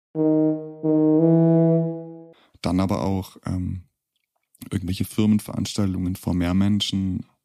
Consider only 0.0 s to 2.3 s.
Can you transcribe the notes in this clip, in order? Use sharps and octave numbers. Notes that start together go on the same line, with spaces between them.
D#3
D#3
E3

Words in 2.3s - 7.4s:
Dann aber auch ähm, irgendwelche Firmenveranstaltungen vor mehr Menschen.